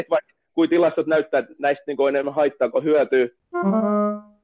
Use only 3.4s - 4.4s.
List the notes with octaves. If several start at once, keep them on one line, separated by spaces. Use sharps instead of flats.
F4
G3
A3
G#3